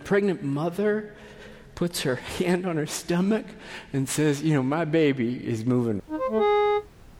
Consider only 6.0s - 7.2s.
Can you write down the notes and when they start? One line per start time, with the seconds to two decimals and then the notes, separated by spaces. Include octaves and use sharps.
6.10 D#4
6.19 C5
6.29 A3
6.38 G#4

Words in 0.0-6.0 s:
pregnant mother puts her hand on her stomach and says, You know, my baby is moving